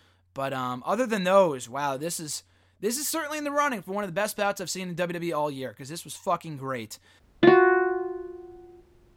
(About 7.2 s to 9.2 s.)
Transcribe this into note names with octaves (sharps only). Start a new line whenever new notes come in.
F4 F#4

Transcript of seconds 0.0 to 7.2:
But um, other than those, wow, this is this is certainly in the running for one of the best bouts I've seen in WWE all year because this was fucking great.